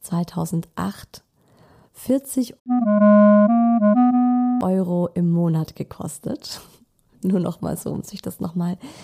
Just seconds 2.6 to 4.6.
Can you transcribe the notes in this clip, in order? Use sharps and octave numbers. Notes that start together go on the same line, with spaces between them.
B3
A#3
G#3
G#3
A#3
G#3
B3
B3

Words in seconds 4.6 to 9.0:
Euro im Monat gekostet. Nur noch mal so, um sich das noch mal